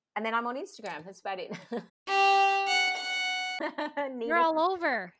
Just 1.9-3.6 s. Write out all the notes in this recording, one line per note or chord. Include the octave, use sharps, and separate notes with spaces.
G4
F#5
F#5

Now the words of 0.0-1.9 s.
and then I'm on Instagram. That's about it.